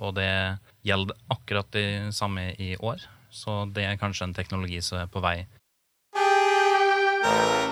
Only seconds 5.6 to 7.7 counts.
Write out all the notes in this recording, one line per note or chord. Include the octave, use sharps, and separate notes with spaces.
G4 G#4 G5 A5
A1 A3 A#4 A#5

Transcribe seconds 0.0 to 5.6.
Og det gjelder akkurat det samme i år. Så det er kanskje en teknologi som er på vei